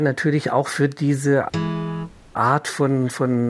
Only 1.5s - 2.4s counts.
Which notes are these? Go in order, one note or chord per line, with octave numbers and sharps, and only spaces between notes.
E3 G#3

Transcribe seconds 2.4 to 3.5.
Art von, von